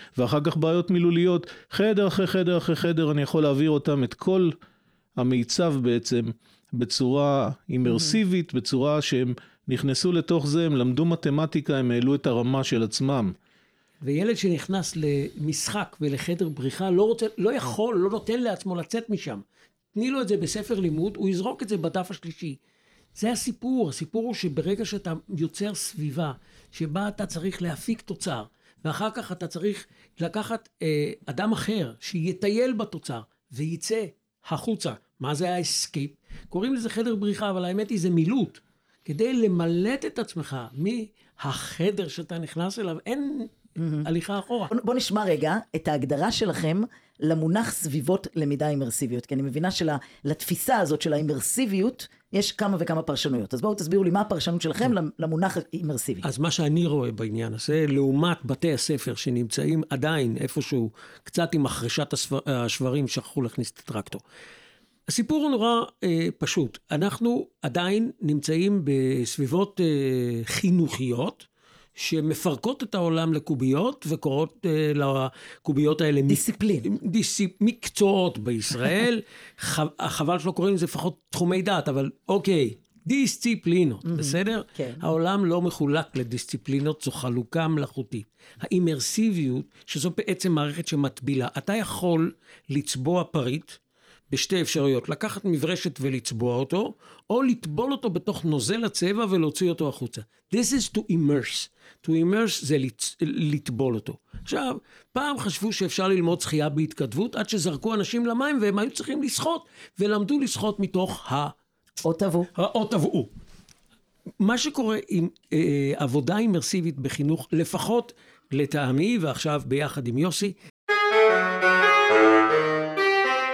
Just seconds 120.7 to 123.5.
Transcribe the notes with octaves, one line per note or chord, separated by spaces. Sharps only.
G#4
A3
F#3
F#3
G#4
A2
D#3
G4
C4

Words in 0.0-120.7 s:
ואחר כך בעיות מילוליות, חדר אחרי חדר אחרי חדר, אני יכול להעביר אותם את כל המיצב בעצם בצורה אימרסיבית, בצורה שהם נכנסו לתוך זה, הם למדו מתמטיקה, הם העלו את הרמה של עצמם. וילד שנכנס למשחק ולחדר בריחה לא, רוצה, לא יכול, לא נותן לעצמו לצאת משם. תני לו את זה בספר לימוד, הוא יזרוק את זה בדף השלישי. זה הסיפור, הסיפור הוא שברגע שאתה יוצר סביבה שבה אתה צריך להפיק תוצר, ואחר כך אתה צריך לקחת אה, אדם אחר שיטייל בתוצר וייצא החוצה. מה זה ה escape? קוראים לזה חדר בריחה, אבל האמת היא זה מילוט. כדי למלט את עצמך מהחדר שאתה נכנס אליו, אין הליכה אחורה. בוא, בוא נשמע רגע את ההגדרה שלכם למונח סביבות למידה אימרסיביות, כי אני מבינה שלתפיסה הזאת של האימרסיביות, יש כמה וכמה פרשנויות. אז בואו תסבירו לי מה הפרשנות שלכם למונח אימרסיבי. אז מה שאני רואה בעניין הזה, לעומת בתי הספר שנמצאים עדיין איפשהו, קצת עם החרשת הסבר, השברים, שכחו להכניס את הטרקטור. הסיפור הוא נורא אה, פשוט. אנחנו עדיין נמצאים בסביבות אה, חינוכיות, שמפרקות את העולם לקוביות וקוראות אה, לקוביות האלה... דיסציפלין. דיסציפ... מקצועות בישראל. ח... חבל שלא קוראים לזה לפחות תחומי דעת, אבל אוקיי, דיסציפלינות, בסדר? כן. העולם לא מחולק לדיסציפלינות, זו חלוקה מלאכותית. האימרסיביות, שזו בעצם מערכת שמטבילה, אתה יכול לצבוע פריט, בשתי אפשרויות, לקחת מברשת ולצבוע אותו, או לטבול אותו בתוך נוזל הצבע ולהוציא אותו החוצה. This is to immerse. To immerse זה לצ... לטבול אותו. עכשיו, פעם חשבו שאפשר ללמוד שחייה בהתכתבות, עד שזרקו אנשים למים והם היו צריכים לשחות, ולמדו לשחות מתוך ה... או טבעו. או טבעו. מה שקורה עם אה, עבודה אימרסיבית בחינוך, לפחות לטעמי, ועכשיו ביחד עם יוסי,